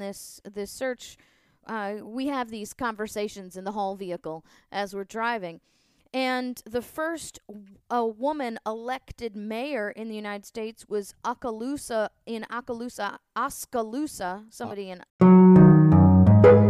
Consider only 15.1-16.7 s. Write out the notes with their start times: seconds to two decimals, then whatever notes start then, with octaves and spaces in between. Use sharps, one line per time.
15.21 F#3
15.56 D#3
15.92 F#2
16.27 G#2
16.44 G#4 B4